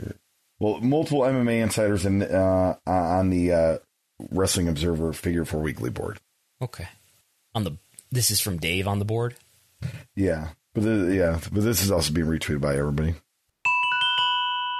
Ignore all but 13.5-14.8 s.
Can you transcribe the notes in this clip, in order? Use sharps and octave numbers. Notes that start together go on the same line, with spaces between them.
B5 E7
F#7
F#6
G7
B5 F#7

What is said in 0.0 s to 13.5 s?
Well, multiple MMA insiders in, uh, on the uh, Wrestling Observer Figure Four Weekly board. Okay. On the this is from Dave on the board. Yeah, but the, yeah, but this is also being retweeted by everybody,